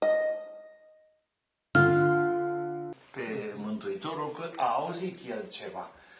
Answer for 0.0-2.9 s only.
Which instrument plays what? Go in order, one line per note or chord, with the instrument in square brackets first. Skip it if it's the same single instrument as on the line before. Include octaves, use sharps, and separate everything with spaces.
[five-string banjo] D#5
[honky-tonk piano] D3 [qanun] F4 [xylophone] F6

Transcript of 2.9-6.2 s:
pe Mântuitorul, că a auzit el ceva